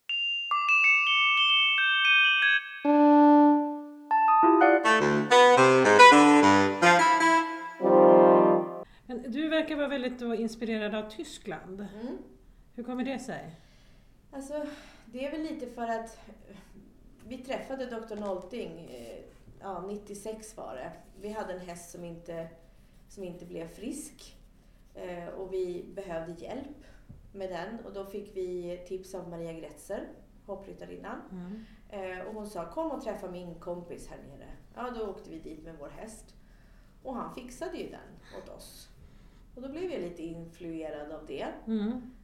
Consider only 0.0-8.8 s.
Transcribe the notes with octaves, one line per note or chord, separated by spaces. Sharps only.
F7
D6
E7
C#7
G7
G7
G7
G6
D#7
F#7
G#6
D4
A5
D#6
E4 F4 G4
E4 D5 F5 F#5 F#6
A3
D2
B3
C3
G#2
B4
D3
G2
F3
E4
E4
D#3 F3 G3 C4 D#4 F4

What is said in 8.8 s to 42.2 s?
Men du verkar vara väldigt inspirerad av Tyskland. Mm. Hur kommer det sig? Alltså, det är väl lite för att eh, vi träffade Dr. Nolting, eh, ja 96 var det. Vi hade en häst som inte, som inte blev frisk eh, och vi behövde hjälp med den och då fick vi tips av Maria Gretzer, hoppryttarinnan. Mm. Och hon sa kom och träffa min kompis här nere. Ja, då åkte vi dit med vår häst. Och han fixade ju den åt oss. Och då blev jag lite influerad av det. Mm.